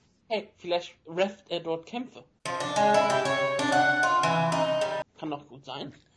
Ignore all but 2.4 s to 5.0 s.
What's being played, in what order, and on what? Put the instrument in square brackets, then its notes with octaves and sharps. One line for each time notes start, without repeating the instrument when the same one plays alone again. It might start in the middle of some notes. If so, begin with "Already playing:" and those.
[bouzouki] F3
D4
G#3
E4
G4
C#5
D4
F#5
F4
E3
D#4
G3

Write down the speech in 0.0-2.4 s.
Hey, vielleicht refft er dort Kämpfe.